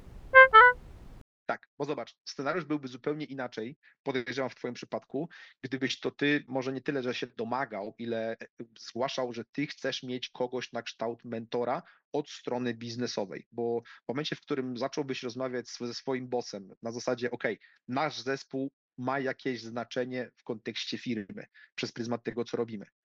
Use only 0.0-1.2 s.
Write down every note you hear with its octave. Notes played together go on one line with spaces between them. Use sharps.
C5
A4
B4